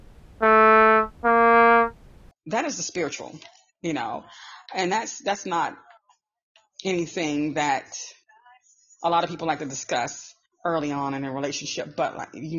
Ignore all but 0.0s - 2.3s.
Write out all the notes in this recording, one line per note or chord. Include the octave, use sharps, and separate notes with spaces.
A3
A#3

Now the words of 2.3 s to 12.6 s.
that is the spiritual, you know, and that's, that's not anything that a lot of people like to discuss early on in a relationship, but like you